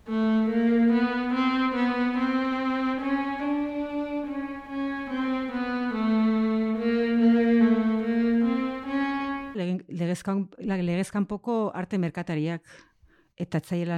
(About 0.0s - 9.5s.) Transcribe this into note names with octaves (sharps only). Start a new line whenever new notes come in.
A3
A#3
B3
C4
B3
C4
C#4
D4
C#4
C#4
C4
B3
A3
A#3
A#3
A3
A#3
C4
C#4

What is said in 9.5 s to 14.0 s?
legezkan, legezkanpoko arte merkatariak. Eta etzaiela